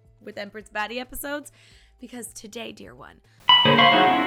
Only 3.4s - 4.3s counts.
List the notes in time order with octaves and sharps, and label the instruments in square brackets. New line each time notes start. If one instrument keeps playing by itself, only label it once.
[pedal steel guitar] B5
D3 A#3 G#4 C5 C#5
C5 F5 B5 C#6
F#3 D#4 E4 F#4 G#4
C4 D4 E4